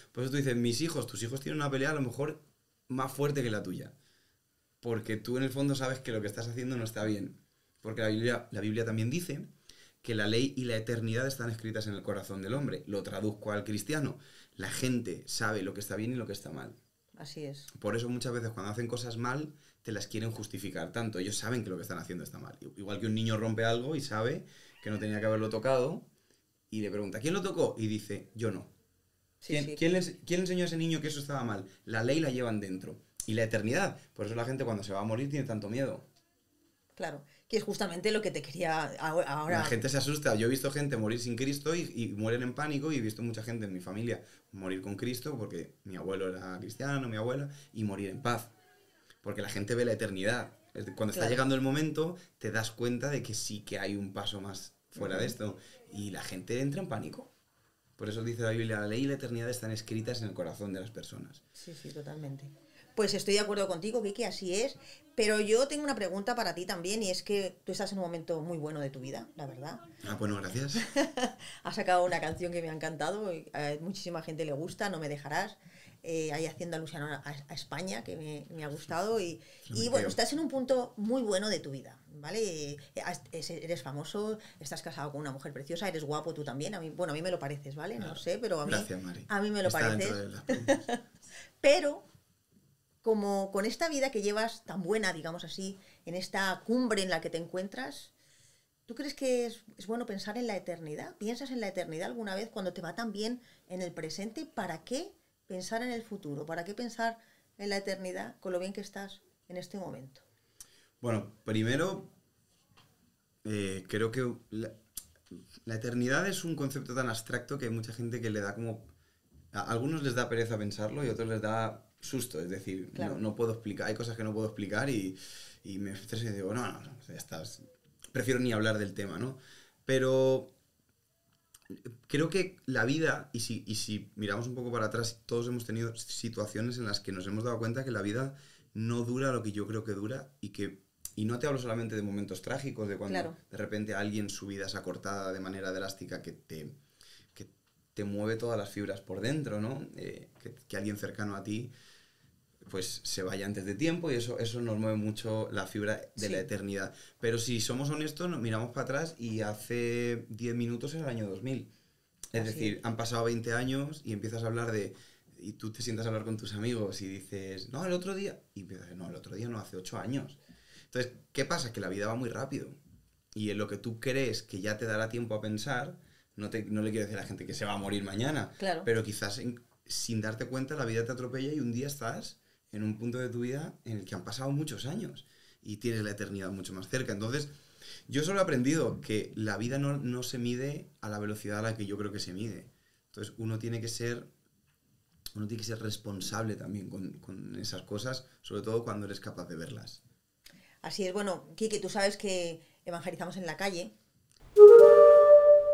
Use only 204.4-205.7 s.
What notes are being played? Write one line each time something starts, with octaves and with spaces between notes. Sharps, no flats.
G#4
A#4
D5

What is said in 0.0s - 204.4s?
Por eso tú dices, mis hijos, tus hijos tienen una pelea a lo mejor más fuerte que la tuya. Porque tú en el fondo sabes que lo que estás haciendo no está bien. Porque la Biblia, la Biblia también dice que la ley y la eternidad están escritas en el corazón del hombre. Lo traduzco al cristiano. La gente sabe lo que está bien y lo que está mal. Así es. Por eso muchas veces cuando hacen cosas mal, te las quieren justificar tanto. Ellos saben que lo que están haciendo está mal. Igual que un niño rompe algo y sabe que no tenía que haberlo tocado y le pregunta, ¿quién lo tocó? Y dice, yo no. Sí, ¿Quién, sí. quién les- quién le enseñó a ese niño que eso estaba mal? La ley la llevan dentro. Y la eternidad. Por eso la gente cuando se va a morir tiene tanto miedo. Claro, que es justamente lo que te quería ahora... La gente se asusta. Yo he visto gente morir sin Cristo y, y mueren en pánico y he visto mucha gente en mi familia morir con Cristo porque mi abuelo era cristiano, mi abuela, y morir en paz. Porque la gente ve la eternidad. Cuando está llegando el momento, te das cuenta de que sí que hay un paso más fuera de esto. Y la gente entra en pánico. Por eso dice la Biblia, la ley y la eternidad están escritas en el corazón de las personas. Sí, sí, totalmente. Pues estoy de acuerdo contigo, Vicky, así es. Pero yo tengo una pregunta para ti también, y es que tú estás en un momento muy bueno de tu vida, la verdad. Ah, bueno, gracias. Has sacado una canción que me ha encantado, y a muchísima gente le gusta, No me dejarás. Eh, ahí haciendo alusión a, a España, que me, me ha gustado. Y, y bueno, estás en un punto muy bueno de tu vida, ¿vale? Eh, eres famoso, estás casado con una mujer preciosa, eres guapo tú también. A mí, bueno, a mí me lo pareces, ¿vale? No sé, pero a mí, Gracias, Mari. a mí me lo Está pareces. de. Pero, como con esta vida que llevas tan buena, digamos así, en esta cumbre en la que te encuentras, ¿tú crees que es, bueno pensar en la eternidad? ¿Piensas en la eternidad alguna vez cuando te va tan bien en el presente? ¿Para qué pensar en el futuro? ¿Para qué pensar en la eternidad con lo bien que estás en este momento? Bueno, primero, eh, creo que la, la eternidad es un concepto tan abstracto que hay mucha gente que le da como... A algunos les da pereza pensarlo y a otros les da susto, es decir, Claro. no, no puedo explicar, hay cosas que no puedo explicar y, y me estreso y digo, no, no, no, ya estás, prefiero ni hablar del tema, ¿no? Pero creo que la vida, y si, y si miramos un poco para atrás, todos hemos tenido situaciones en las que nos hemos dado cuenta que la vida no dura lo que yo creo que dura y que y no te hablo solamente de momentos trágicos, de cuando Claro. de repente alguien su vida se ha cortada de manera drástica que te, te mueve todas las fibras por dentro, ¿no? Eh, que, que alguien cercano a ti pues se vaya antes de tiempo y eso, eso nos mueve mucho la fibra de Sí. la eternidad. Pero si somos honestos, nos miramos para atrás y hace 10 minutos era el año 2000. Es Así decir, han pasado 20 años y empiezas a hablar de... Y tú te sientas a hablar con tus amigos y dices, no, el otro día... Y empiezas, no, el otro día no, hace 8 años. Entonces, ¿qué pasa? Que la vida va muy rápido. Y en lo que tú crees que ya te dará tiempo a pensar, no, te, no le quiero decir a la gente que se va a morir mañana. Claro. Pero quizás en- sin darte cuenta la vida te atropella y un día estás en un punto de tu vida en el que han pasado muchos años y tienes la eternidad mucho más cerca. Entonces, yo solo he aprendido que la vida no, no se mide a la velocidad a la que yo creo que se mide. Entonces, uno tiene que ser, uno tiene que ser responsable también con, con esas cosas, sobre todo cuando eres capaz de verlas. Así es, bueno, Kike, tú sabes que evangelizamos en la calle